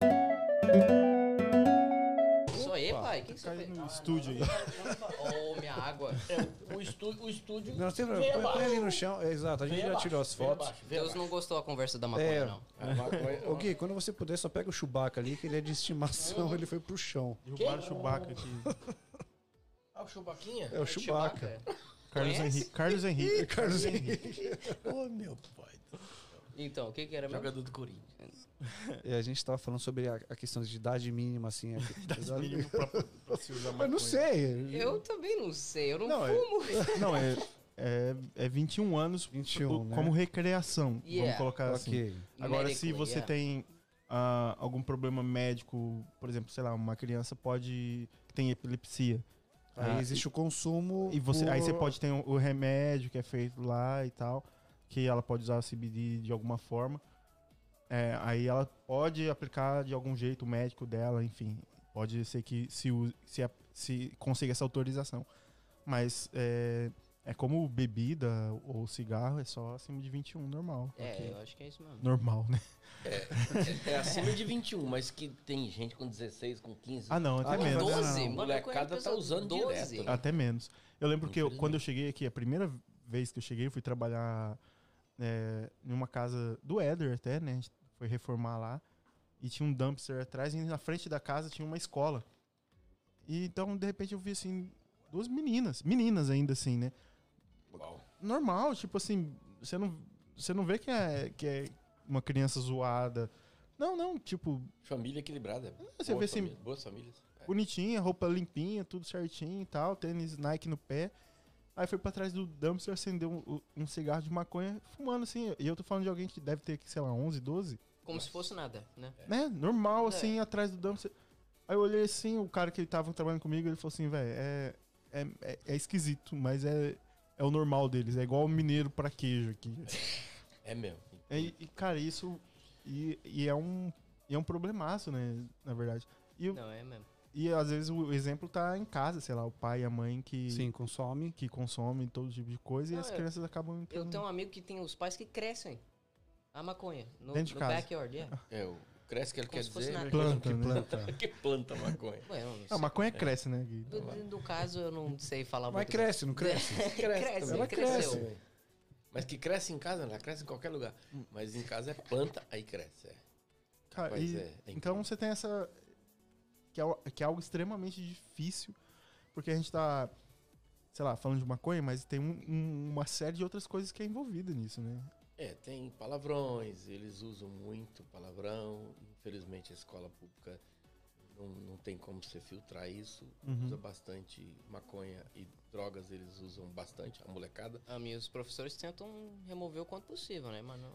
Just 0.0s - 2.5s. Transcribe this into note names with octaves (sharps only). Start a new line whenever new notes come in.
B3 E5
C#4 F#5
E5
D5
A3
C#5
G3
A3 C#5
B3 D5
G5
F#5
A3 E5
B3
C#4 F#5
F#5
E5